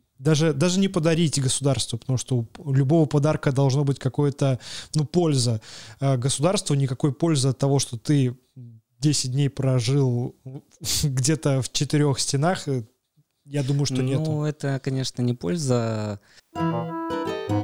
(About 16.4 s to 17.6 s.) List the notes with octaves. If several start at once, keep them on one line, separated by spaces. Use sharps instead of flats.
E3 E4 B4 F5
A#2
E4
D4 A#4 B4
G4 A4 D#5
G#2 B3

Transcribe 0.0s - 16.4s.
даже, даже не подарить государству, потому что у любого подарка должно быть какое-то, ну, польза. А государству никакой пользы от того, что ты 10 дней прожил где-то в четырех стенах, э, я думаю, что нет. Ну, это, конечно, не польза.